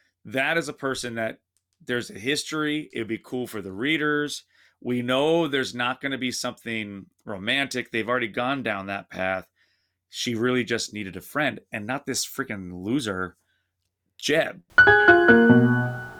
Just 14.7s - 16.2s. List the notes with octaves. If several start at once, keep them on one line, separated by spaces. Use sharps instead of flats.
F#6
G#4 G#6
F4 F#6
A#3 F#6
B2